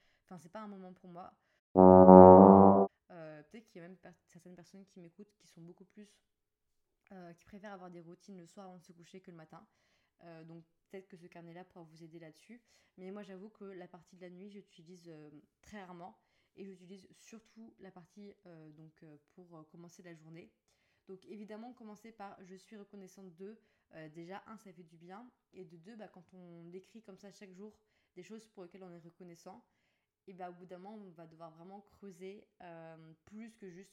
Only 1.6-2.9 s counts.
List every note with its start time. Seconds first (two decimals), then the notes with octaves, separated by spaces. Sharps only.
1.76 F#2
2.06 F#2
2.38 G2